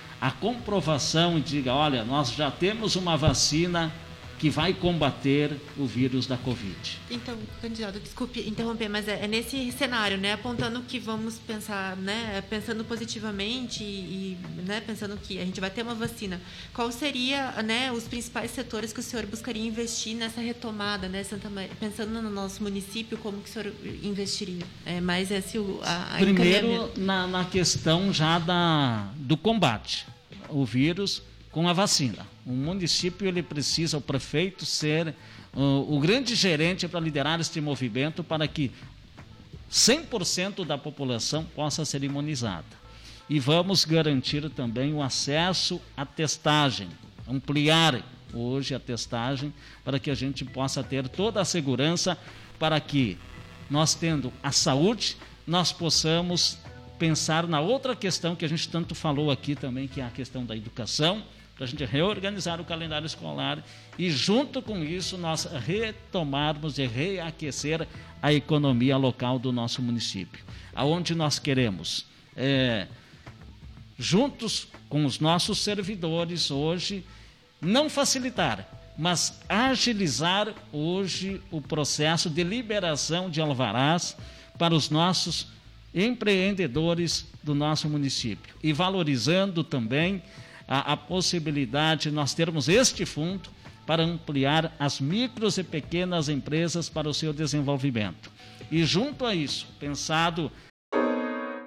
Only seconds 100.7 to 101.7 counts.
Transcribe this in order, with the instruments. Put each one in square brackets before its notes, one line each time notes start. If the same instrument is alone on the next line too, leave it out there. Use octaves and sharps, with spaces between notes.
[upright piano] B3 C4 D#4 A4 A#4 C#5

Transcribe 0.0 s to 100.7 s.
a comprovação e diga, olha, nós já temos uma vacina que vai combater o vírus da Covid. Então, candidato, desculpe interromper, mas é, é nesse cenário, né, apontando que vamos pensar, né, pensando positivamente e, né, pensando que a gente vai ter uma vacina. Qual seria, né, os principais setores que o senhor buscaria investir nessa retomada, né, Santa Maria, pensando no nosso município, como que o senhor investiria? É mais esse o a, a Primeiro na, na questão já da do combate o vírus com a vacina. O município ele precisa, o prefeito, ser uh, o grande gerente para liderar este movimento para que 100% da população possa ser imunizada. E vamos garantir também o acesso à testagem, ampliar hoje a testagem para que a gente possa ter toda a segurança para que nós tendo a saúde, nós possamos pensar na outra questão que a gente tanto falou aqui também, que é a questão da educação, para a gente reorganizar o calendário escolar e, junto com isso, nós retomarmos e reaquecer a economia local do nosso município. Aonde nós queremos, é, juntos com os nossos servidores hoje, não facilitar, mas agilizar hoje o processo de liberação de alvarás para os nossos empreendedores do nosso município e valorizando também a, a possibilidade de nós termos este fundo para ampliar as micros e pequenas empresas para o seu desenvolvimento. E junto a isso, pensado